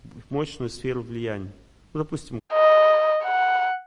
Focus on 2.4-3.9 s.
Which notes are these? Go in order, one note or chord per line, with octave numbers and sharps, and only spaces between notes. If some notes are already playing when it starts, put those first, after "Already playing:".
D#5
F#5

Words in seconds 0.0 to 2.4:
мощную сферу влияния. Ну, допустим,